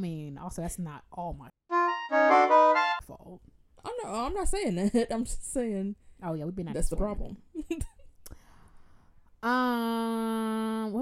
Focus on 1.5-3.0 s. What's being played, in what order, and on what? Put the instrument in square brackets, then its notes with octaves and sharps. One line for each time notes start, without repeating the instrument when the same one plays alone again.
[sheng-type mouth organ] F4
A#5
C#4 D#4 C#5
D4 F#4 A4 D5 C6
D#4 B4
F5 A5 C6 F6